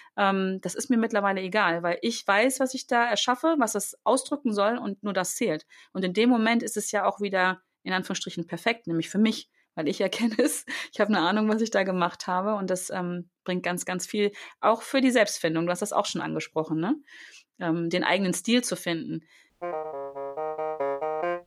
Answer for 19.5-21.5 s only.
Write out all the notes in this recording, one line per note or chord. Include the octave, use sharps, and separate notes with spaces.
F3
D#3
D#3
C#3
C#3
D#3
D#3
C#3
D#3
F3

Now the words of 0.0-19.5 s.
Ähm, das ist mir mittlerweile egal, weil ich weiß, was ich da erschaffe, was es ausdrücken soll und nur das zählt. Und in dem Moment ist es ja auch wieder in Anführungsstrichen perfekt, nämlich für mich weil ich erkenne es. Ich habe eine Ahnung, was ich da gemacht habe und das ähm, bringt ganz, ganz viel auch für die Selbstfindung. Du hast das auch schon angesprochen, ne? Ähm, den eigenen Stil zu finden.